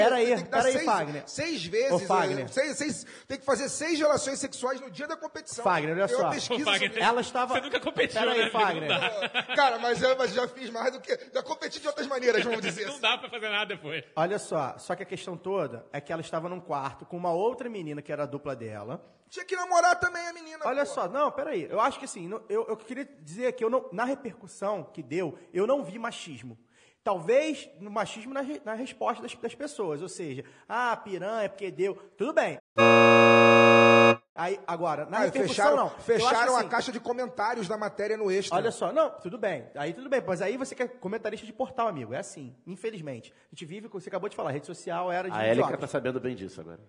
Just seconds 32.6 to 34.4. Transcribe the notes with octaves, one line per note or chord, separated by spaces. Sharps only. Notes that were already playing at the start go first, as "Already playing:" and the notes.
A#2 C#5 D#6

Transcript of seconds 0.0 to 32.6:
Peraí, tem que dar peraí, seis, Fagner. Seis vezes. Ô, Fagner. eh, Seis, seis, tem que fazer seis relações sexuais no dia da competição. Fagner, olha Tem uma só. pesquisa Ô, Fagner, sobre Ela estava. Você nunca competiu, Peraí, né? Fagner. Não dá. Cara, mas eu mas já fiz mais do que. Já competi de outras maneiras, vamos dizer Não assim. dá pra fazer nada depois. Olha só, só que a questão toda é que ela estava num quarto com uma outra menina que era a dupla dela. Tinha que namorar também a menina. Olha só, não, peraí. Eu acho que assim, eu, eu queria dizer que eu não, na repercussão que deu, eu não vi machismo. Talvez no machismo na, na resposta das, das pessoas, ou seja, ah, piranha, porque deu. Tudo bem.